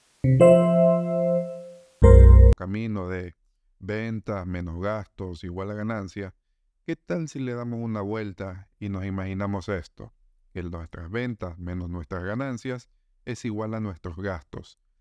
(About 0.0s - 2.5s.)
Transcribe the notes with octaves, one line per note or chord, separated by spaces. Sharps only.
C3
F3 C5 E5
B1 F#2 G#3 A#4 C5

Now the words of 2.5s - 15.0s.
camino de ventas menos gastos igual a ganancia, ¿qué tal si le damos una vuelta y nos imaginamos esto? Que nuestras ventas menos nuestras ganancias es igual a nuestros gastos.